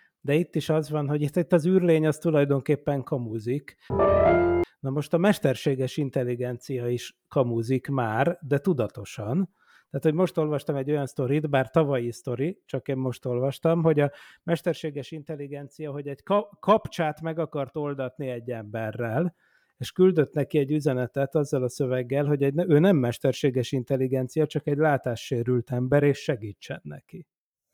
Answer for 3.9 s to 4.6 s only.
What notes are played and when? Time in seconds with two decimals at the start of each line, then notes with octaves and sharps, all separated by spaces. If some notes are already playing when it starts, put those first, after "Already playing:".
Already playing: F1 G3
3.99 D5
4.08 D#5
4.16 E5
4.25 F3 F5